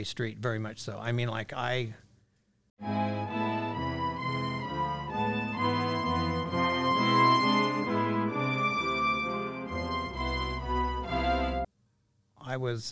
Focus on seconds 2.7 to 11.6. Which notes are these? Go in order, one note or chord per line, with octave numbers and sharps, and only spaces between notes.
G#2 G#3 C4 E4 G#5
A2 G#3 B3 E4 A5
E2 C3 E3 B5
F2 C3 E3 G#3 C6
D2 D3 F3 B5
A2 G#3 B3 A5
G#2 E3 B3 E4 C6
F2 E3 B3
F2 C3 F3 C6
B2 G#3 C4 E4
C3 G#3 D4
A2 G#3 B3 E4
C3 G#3 D4 D6
D2 C3 E3
C3 F3 G#3
E2 C3 F3 C6
C2 B2 B3 E4 C6
C2 B2 B3 B5
C2 C3 F3 B3 E4 F5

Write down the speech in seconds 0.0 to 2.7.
street, very much so. I mean, like I,